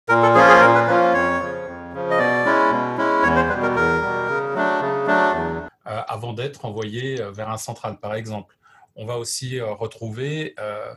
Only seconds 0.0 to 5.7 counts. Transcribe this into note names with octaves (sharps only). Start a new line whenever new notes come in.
A#2 A#4
A4
F3 A#3 C#4 F4 G#4
G#4
A#2 A#4
B4
F3 A#3 C#4 F4 B4
F2 C#5
C#3 F3
F2
C#3 F3
D#5
B2 D5
G#3 C#4 E4
B2
G#3 C#4 E4
E2 C#5
C5
G3 B4
B2
A#4
E2 A#4
B2 G3
C#3
F#3 A3 D4
C#3
F#3 A3 D4
E2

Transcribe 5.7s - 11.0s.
avant d'être envoyés vers un central, par exemple. On va aussi retrouver